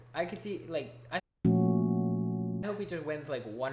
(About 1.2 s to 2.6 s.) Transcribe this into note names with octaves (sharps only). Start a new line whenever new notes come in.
A#2 F3 A3 C#4 F#4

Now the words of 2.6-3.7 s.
hope he just wins like one